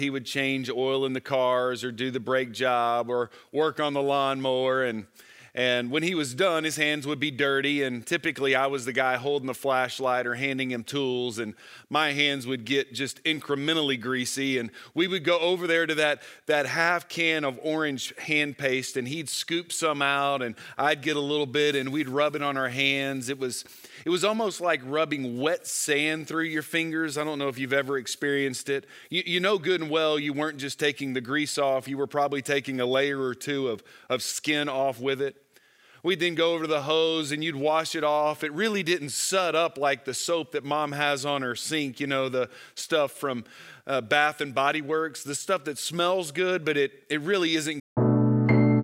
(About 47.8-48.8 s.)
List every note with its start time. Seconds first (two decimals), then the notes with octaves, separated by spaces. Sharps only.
47.97 B2 A3 D4
48.49 B2 A3 D4 C7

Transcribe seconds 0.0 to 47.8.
He would change oil in the cars or do the brake job or work on the lawnmower. And and when he was done, his hands would be dirty. And typically, I was the guy holding the flashlight or handing him tools. And my hands would get just incrementally greasy. And we would go over there to that, that half can of orange hand paste, and he'd scoop some out, and I'd get a little bit, and we'd rub it on our hands. It was, it was almost like rubbing wet sand through your fingers. I don't know if you've ever experienced it. You, you know good and well you weren't just taking the grease off, you were probably taking a layer or two of, of skin off with it. We'd then go over to the hose and you'd wash it off. It really didn't sud up like the soap that mom has on her sink, you know, the stuff from uh, Bath and Body Works, the stuff that smells good, but it, it really isn't